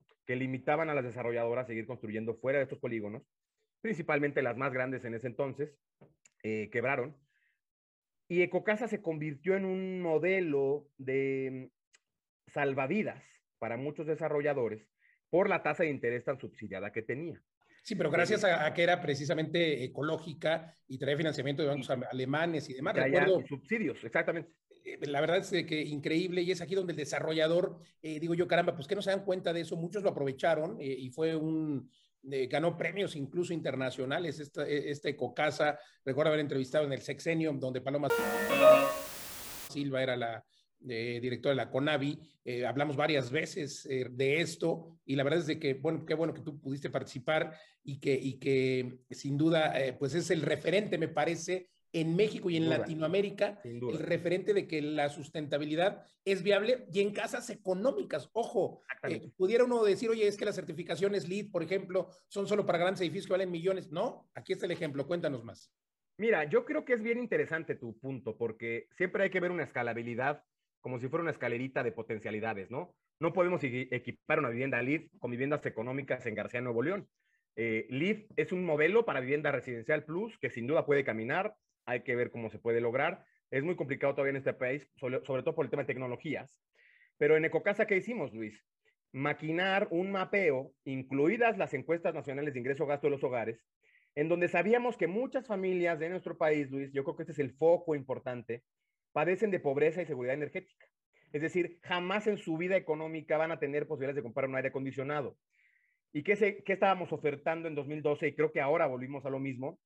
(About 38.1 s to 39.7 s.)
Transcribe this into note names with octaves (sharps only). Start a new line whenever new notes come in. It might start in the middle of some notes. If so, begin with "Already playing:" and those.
Already playing: A#4
G#2
G#2
C#3 C#5
D#5
C#3 C#5